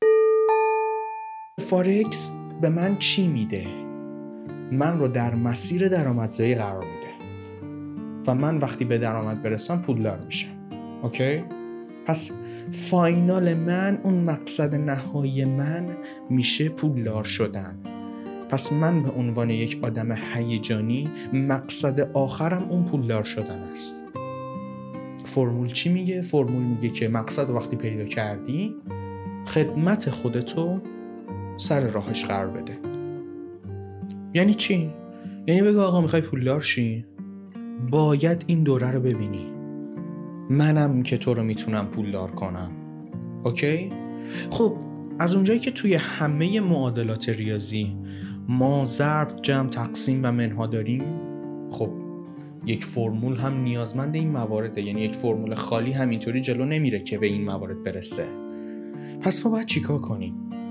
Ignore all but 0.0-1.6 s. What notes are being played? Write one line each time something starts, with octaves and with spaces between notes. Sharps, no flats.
A4
A5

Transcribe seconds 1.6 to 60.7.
فارکس به من چی میده؟ من رو در مسیر درآمدزایی قرار میده. و من وقتی به درآمد برسم پولدار میشم. okay؟ پس final من اون مقصد نهایی من میشه پولدار شدن پس من به عنوان یک آدم هیجانی مقصد آخرم اون پولدار شدن است فرمول چی میگه؟ فرمول میگه که مقصد وقتی پیدا کردی خدمت خودتو سر راهش قرار بده یعنی چی؟ یعنی بگو آقا می‌خوای پولدار شی؟ باید این دوره رو ببینی منم که تو رو می‌تونم پولدار کنم. اوکی؟ خب از اونجایی که توی همه معادلات ریاضی ما ضرب جمع تقسیم و منها داریم خب یک فرمول هم نیازمند این موارده یعنی یک فرمول خالی همینطوری جلو نمیره که به این موارد برسه. پس ما باید چیکار کنیم؟